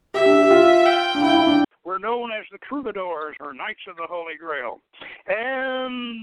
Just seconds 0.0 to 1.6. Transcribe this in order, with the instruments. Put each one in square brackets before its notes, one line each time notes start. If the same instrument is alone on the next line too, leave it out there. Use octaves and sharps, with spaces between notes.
[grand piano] G4 [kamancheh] E5
[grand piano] D4
G4
F4
[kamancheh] G5
[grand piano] D4
[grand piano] E4 [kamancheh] G5
[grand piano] E4
D4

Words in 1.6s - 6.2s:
were known as the troubadours or knights of the Holy Grail, and